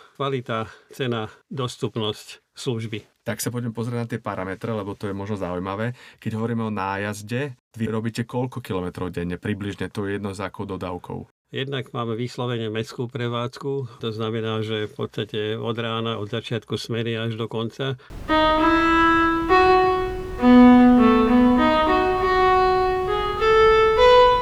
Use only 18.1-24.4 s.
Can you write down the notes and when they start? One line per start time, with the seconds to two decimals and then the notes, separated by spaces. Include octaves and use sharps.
18.29 D#4
18.59 E4
19.49 F#4
20.39 B3
20.98 A3
21.29 B3
21.58 D#4
21.88 F#4
22.19 F#4
23.08 G#4
23.39 A4
23.98 B4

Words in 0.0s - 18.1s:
kvalita, cena, dostupnosť služby. Tak sa poďme pozrieť na tie parametre, lebo to je možno zaujímavé. Keď hovoríme o nájazde, vy robíte koľko kilometrov denne? Približne to je jedno za akou dodávkou. Jednak máme vyslovene mestskú prevádzku, to znamená, že v podstate od rána, od začiatku smery až do konca